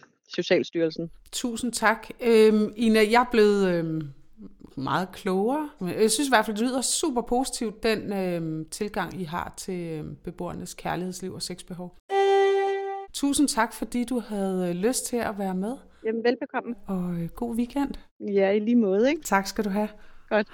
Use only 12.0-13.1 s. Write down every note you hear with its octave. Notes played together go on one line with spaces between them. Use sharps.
G4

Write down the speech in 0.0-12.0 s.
Socialstyrelsen. Tusind tak. Øhm, Ina, jeg er blevet øh, meget klogere. Jeg synes i hvert fald, det lyder super positivt, den øh, tilgang, I har til øh, beboernes kærlighedsliv og sexbehov.